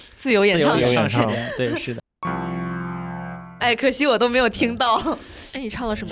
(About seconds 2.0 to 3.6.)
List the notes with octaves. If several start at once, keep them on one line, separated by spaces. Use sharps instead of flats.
C2 F3 C#6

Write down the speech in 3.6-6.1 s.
哎，可惜我都没有听到。那你唱了什么？